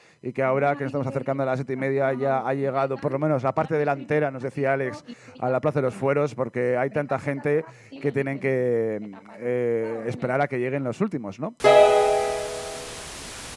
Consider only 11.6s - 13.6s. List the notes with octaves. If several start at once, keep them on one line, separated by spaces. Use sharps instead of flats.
G#4 B4 D#5 E5 G5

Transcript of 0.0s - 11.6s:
y que ahora que nos estamos acercando a las siete y media ya ha llegado, por lo menos la parte delantera, nos decía Alex, a la Plaza de los Fueros, porque hay tanta gente que tienen que eh, esperar a que lleguen los últimos, ¿no?